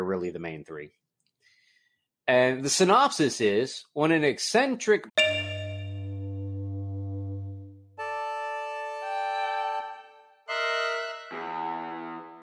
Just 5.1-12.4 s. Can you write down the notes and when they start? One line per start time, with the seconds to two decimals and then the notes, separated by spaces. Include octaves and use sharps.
5.18 G2 D#5 D7 F7
7.98 A4 D5 A5
9.04 G5
10.49 A#4 D#5 E5 C6 F#6
11.32 E2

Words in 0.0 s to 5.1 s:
really the main three. And the synopsis is when an eccentric